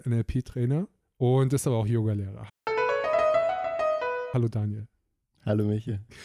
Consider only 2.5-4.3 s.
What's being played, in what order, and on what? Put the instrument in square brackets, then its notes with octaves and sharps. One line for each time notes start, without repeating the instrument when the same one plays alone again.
[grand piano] A4
B4
C#5
D#5
E5
D#5
E5
F#5
E5
D#5
B4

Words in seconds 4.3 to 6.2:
Hallo Daniel. Hallo Michael.